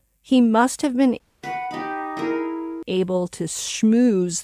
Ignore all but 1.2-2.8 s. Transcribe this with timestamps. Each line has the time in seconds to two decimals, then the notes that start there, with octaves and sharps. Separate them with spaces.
1.44 B4 F#5 B5
1.71 D#4 G4 B5
2.17 E4 G#4 A#4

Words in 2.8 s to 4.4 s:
able to schmooze